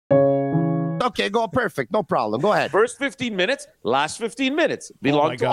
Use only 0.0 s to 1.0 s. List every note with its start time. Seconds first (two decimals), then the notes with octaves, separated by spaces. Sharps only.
0.11 C#3 C#5
0.52 E3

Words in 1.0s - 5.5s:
Okay, go perfect, no problem. Go ahead. First fifteen minutes, last fifteen minutes belong oh to God.